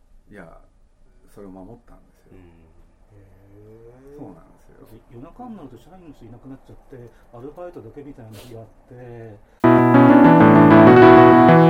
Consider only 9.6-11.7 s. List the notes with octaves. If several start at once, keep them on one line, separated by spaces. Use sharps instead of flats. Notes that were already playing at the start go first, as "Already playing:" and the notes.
B2 E4
B2 E4
B2 C#4
B2 D4
E3 D4
A2 D4
E3 D4
A2 E4
B2 F#4
F#4
B2 E4
B2 F#4
B2
E3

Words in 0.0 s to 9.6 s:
いやそれを守ったんですよ、そうなんですよ。夜中になると社員の人いなくなっちゃってアルバイトだけみたいな日があって